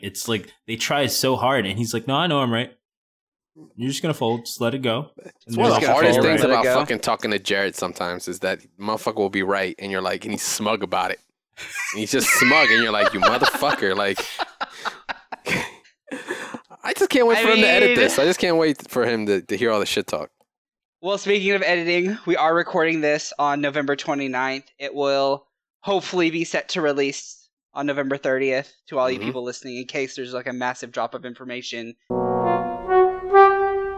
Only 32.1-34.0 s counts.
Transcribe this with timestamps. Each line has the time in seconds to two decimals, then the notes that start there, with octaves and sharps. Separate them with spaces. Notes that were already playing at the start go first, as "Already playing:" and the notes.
Already playing: B2 F#3 A#3
32.43 F4
32.88 F#4
33.33 G4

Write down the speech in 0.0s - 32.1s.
It's like they try so hard and he's like, No, I know I'm right. You're just gonna fold, just let it go. It's one of the hardest things right? About fucking talking to Jared sometimes is that motherfucker will be right and you're like, and he's smug about it. And he's just smug and you're like, you motherfucker. Like, I just can't wait I for him to edit this. I just can't wait for him to, to hear all the shit talk. Well, speaking of editing, we are recording this on November 29th. It will hopefully be set to release on November 30th to all you Mhm. people listening in case there's like a massive drop of information